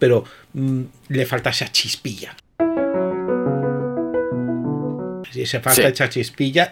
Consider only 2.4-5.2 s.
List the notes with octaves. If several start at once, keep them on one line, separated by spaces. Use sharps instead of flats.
E4
C#4
F#3
F#3
B3
C#3
B3
B3
E4
B4
B2
E4
D3
B3
F#3